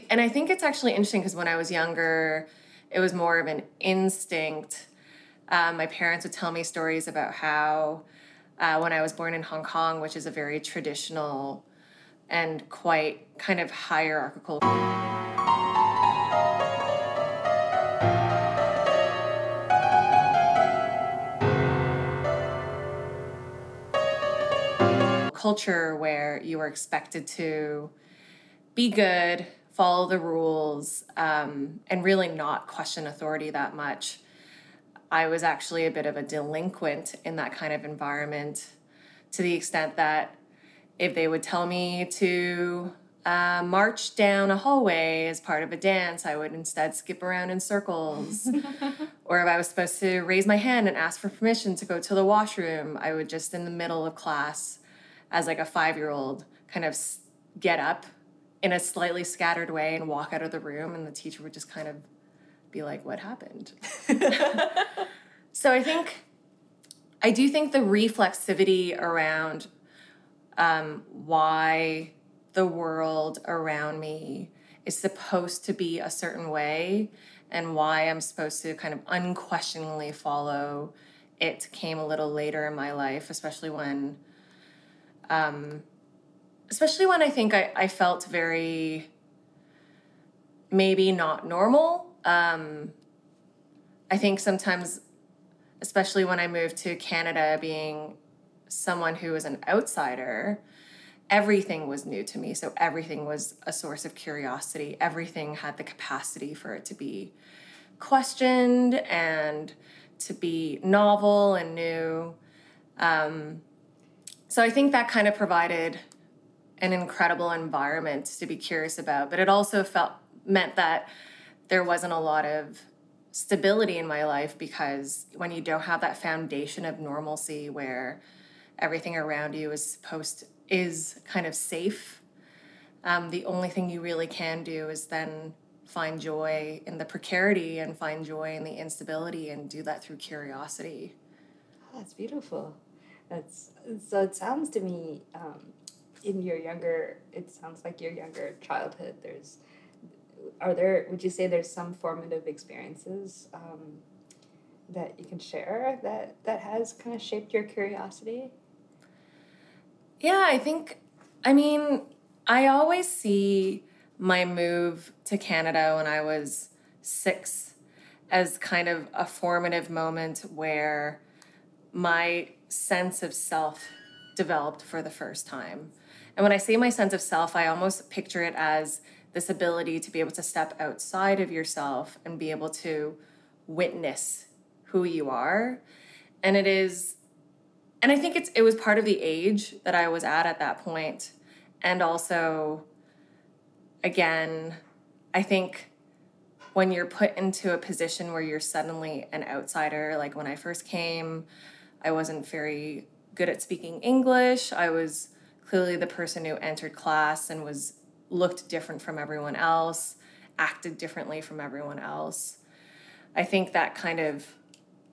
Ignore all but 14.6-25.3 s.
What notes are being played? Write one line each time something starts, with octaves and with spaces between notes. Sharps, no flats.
A2 F#3 A#3 B5 C#6
C#6
A#5 C6
A5 B5
B5
G#5 A#5
D#5 F5
C#5 D#5
C#5
D5
D5 E5
D#5 F5
E5 F#5
A#1 A#2 F3 F5 G5
D#5 F5
D5 E5
D5
C#5 D#5
F#5 G#5
G5
F#5 G#5
F#5 G#5
F5 G5
E5 F#5
F#1 E2 B2 G#3 C4
D5 E5
C#5 D#5
D5
D5
C#5
A#2 G3 C4 F4 D5
C#5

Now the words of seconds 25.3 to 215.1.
culture where you are expected to be good, follow the rules, um, and really not question authority that much. I was actually a bit of a delinquent in that kind of environment to the extent that if they would tell me to uh, march down a hallway as part of a dance, I would instead skip around in circles. or if I was supposed to raise my hand and ask for permission to go to the washroom, I would just in the middle of class, as like a five year old, kind of get up in a slightly scattered way and walk out of the room, and the teacher would just kind of be like, What happened? so I think, I do think the reflexivity around um, why the world around me is supposed to be a certain way and why I'm supposed to kind of unquestioningly follow it came a little later in my life, especially when um especially when I think I, I felt very maybe not normal. Um I think sometimes especially when I moved to Canada being someone who was an outsider, everything was new to me. So everything was a source of curiosity. Everything had the capacity for it to be questioned and to be novel and new. Um, so I think that kind of provided an incredible environment to be curious about, but it also felt meant that there wasn't a lot of stability in my life because when you don't have that foundation of normalcy where everything around you is supposed to, is kind of safe um, the only thing you really can do is then find joy in the precarity and find joy in the instability and do that through curiosity. Oh, that's beautiful. That's so. It sounds to me, um, in your younger, it sounds like your younger childhood. There's, are there? Would you say there's some formative experiences um, that you can share that that has kind of shaped your curiosity? Yeah, I think. I mean, I always see my move to Canada when I was six as kind of a formative moment where my sense of self developed for the first time. And when I say my sense of self, I almost picture it as this ability to be able to step outside of yourself and be able to witness who you are. And it is and I think it's it was part of the age that I was at at that point and also again, I think when you're put into a position where you're suddenly an outsider, like when I first came, I wasn't very good at speaking English. I was clearly the person who entered class and was looked different from everyone else, acted differently from everyone else. I think that kind of